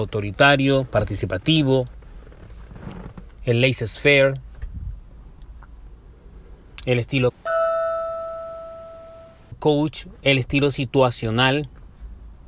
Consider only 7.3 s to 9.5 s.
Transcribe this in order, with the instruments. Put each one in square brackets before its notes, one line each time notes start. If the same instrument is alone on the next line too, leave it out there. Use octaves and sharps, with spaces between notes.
[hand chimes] E5 E6 F#6